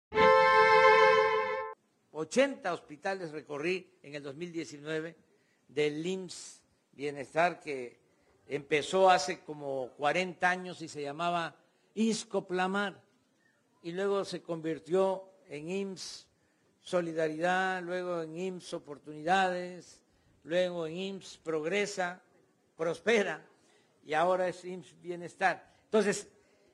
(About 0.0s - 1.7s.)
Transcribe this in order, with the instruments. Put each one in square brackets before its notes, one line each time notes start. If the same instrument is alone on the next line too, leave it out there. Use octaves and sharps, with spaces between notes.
[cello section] A4 C5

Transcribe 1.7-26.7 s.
80 hospitales recorrí en el 2019 del IMSS Bienestar que empezó hace como 40 años y se llamaba ISCOPLAMAR y luego se convirtió en IMSS Solidaridad, luego en IMSS Oportunidades, luego en IMSS Progresa, Prospera y ahora es IMSS Bienestar. Entonces,